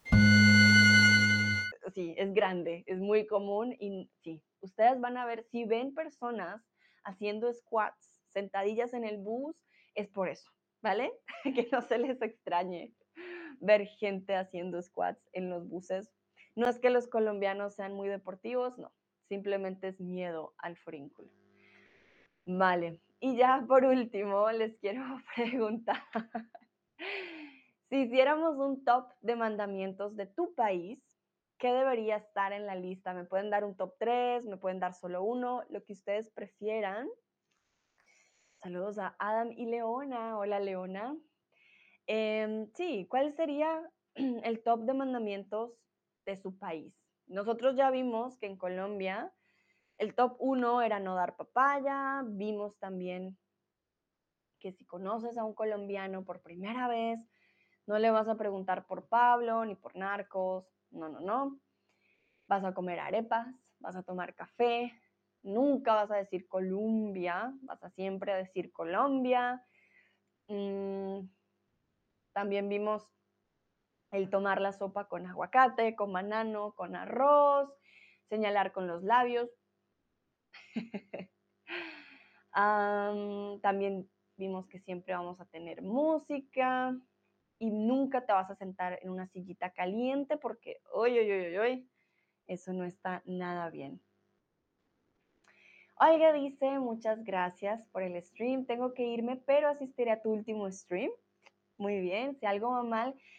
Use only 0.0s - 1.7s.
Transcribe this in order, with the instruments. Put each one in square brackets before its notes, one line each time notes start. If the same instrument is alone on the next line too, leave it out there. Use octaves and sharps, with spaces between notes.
[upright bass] G#2 [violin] F#6 C7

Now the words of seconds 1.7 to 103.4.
sí, es grande, es muy común y sí, ustedes van a ver, si ven personas haciendo squats, sentadillas en el bus, es por eso, ¿vale? que no se les extrañe ver gente haciendo squats en los buses. No es que los colombianos sean muy deportivos, no, simplemente es miedo al frínculo. Vale, y ya por último les quiero preguntar, si hiciéramos un top de mandamientos de tu país, ¿qué debería estar en la lista? Me pueden dar un top 3, me pueden dar solo uno, lo que ustedes prefieran. Saludos a Adam y Leona. Hola Leona. Em, sí, ¿cuál sería el top de mandamientos de su país? Nosotros ya vimos que en Colombia el top 1 era no dar papaya, vimos también que si conoces a un colombiano por primera vez, no le vas a preguntar por Pablo ni por narcos, no, no, no. Vas a comer arepas, vas a tomar café, nunca vas a decir Colombia, vas a siempre decir Colombia. Mm, también vimos el tomar la sopa con aguacate, con banano, con arroz, señalar con los labios. también vimos que siempre vamos a tener música y nunca te vas a sentar en una sillita caliente porque, hoy, hoy, hoy, hoy, eso no está nada bien. Olga dice, muchas gracias por el stream. Tengo que irme, pero asistiré a tu último stream. Muy bien, si algo va mal,